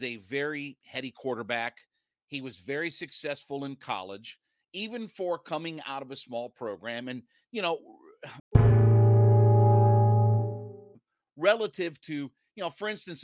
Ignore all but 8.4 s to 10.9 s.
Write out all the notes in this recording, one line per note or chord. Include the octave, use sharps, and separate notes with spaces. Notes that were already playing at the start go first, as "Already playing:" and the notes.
A2 G3 B3 G#4